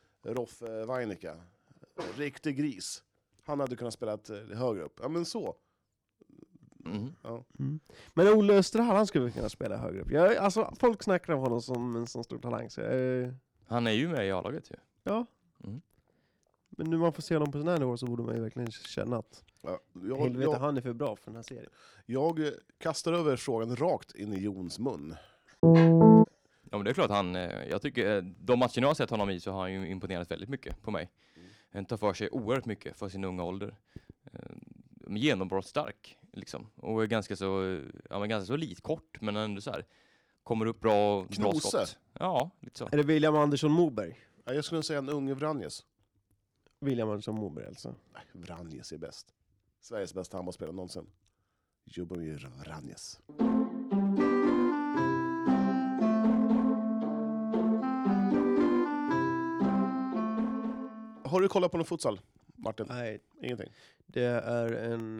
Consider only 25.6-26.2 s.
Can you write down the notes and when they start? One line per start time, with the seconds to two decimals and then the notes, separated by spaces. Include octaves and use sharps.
25.63 E3
26.01 A3